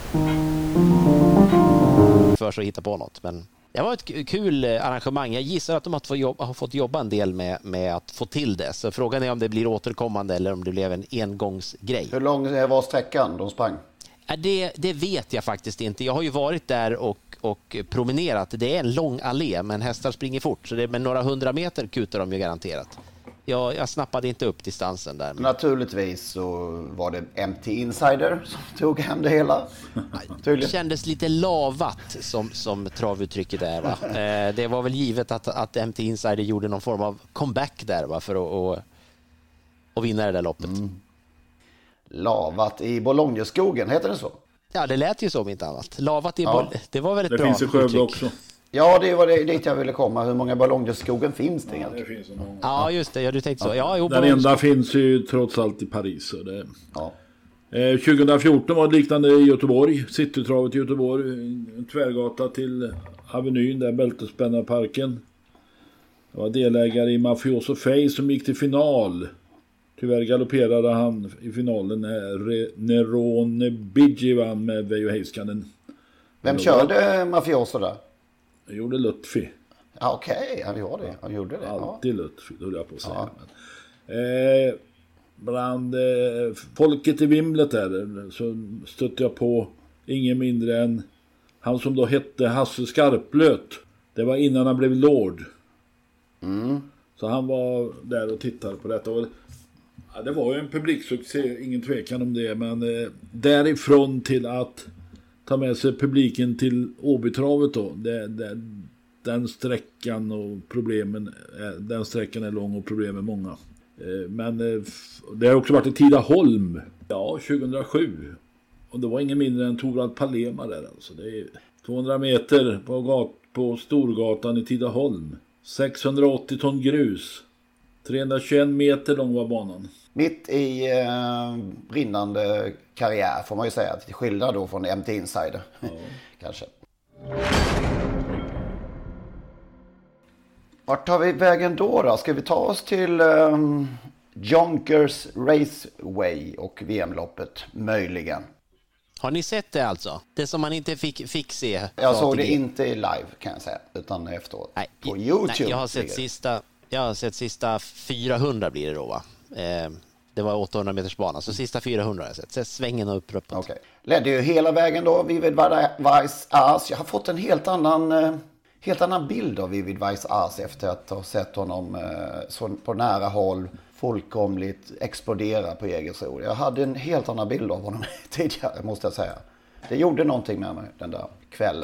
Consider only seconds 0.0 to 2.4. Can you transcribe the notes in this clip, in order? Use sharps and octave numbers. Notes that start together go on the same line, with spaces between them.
D#3 D#4
F3 F4
D#3 D#4
D3 D4
F3 F4
G3 G4
F3 F4
D#4
D3 D4
C3 C4
G#2 G#3
G3